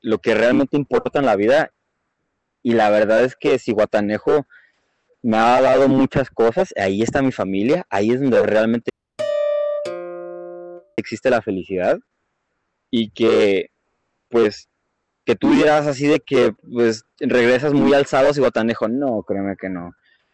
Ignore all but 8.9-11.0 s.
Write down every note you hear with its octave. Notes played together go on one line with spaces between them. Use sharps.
D5 D#5
F3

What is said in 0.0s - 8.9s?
lo que realmente importa en la vida. Y la verdad es que si Guatanejo me ha dado muchas cosas, ahí está mi familia, ahí es donde realmente